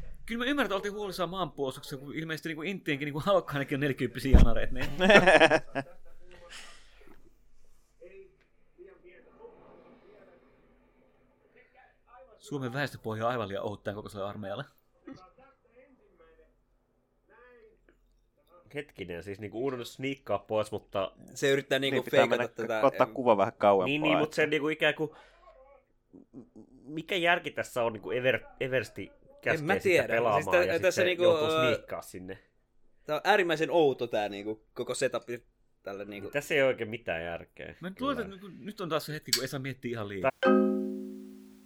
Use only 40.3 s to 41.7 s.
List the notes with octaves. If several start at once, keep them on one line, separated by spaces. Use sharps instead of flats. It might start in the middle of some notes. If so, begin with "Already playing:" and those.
G#3 C4 F#4 C5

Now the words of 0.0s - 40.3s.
Kyllä mä ymmärrän, että oltiin huolissaan maanpuolustuksessa, kun ilmeisesti niin Intienkin niin halukkaanakin on 40 janareet. Niin. Suomen väestöpohja on aivan liian outtaen kokoiselle armeijalle. Hetkinen, siis niinku Uno nyt sniikkaa pois, mutta... Se yrittää niinku Niin feikata mennä, tätä. ottaa kuva vähän kauempaa. Niin, niin mutta se niinku ikään kuin... Mikä järki tässä on niinku Ever, Eversti käskee mä sitä tiedä. pelaamaan Siis tä- ja tässä niinku, joutuu sniikkaa sinne. Tää on äärimmäisen outo tää niinku, koko setup tälle niinku. Tässä ei ole oikein mitään järkeä. Mä nyt, luulen, että nyt- nyt on taas se hetki, kun Esa miettii ihan liikaa.